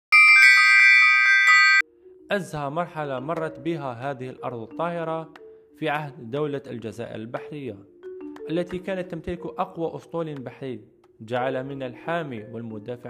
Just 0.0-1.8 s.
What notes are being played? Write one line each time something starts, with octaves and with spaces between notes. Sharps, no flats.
D#6 C7 D7
C7 D7
G6
B6 C#7
D#6
G6
D#6
G6
D#6 B6